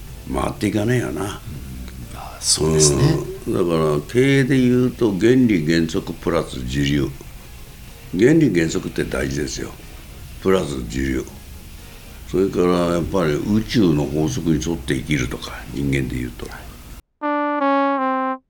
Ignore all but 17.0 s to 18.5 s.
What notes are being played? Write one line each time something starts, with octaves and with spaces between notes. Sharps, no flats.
D4
C#4
C4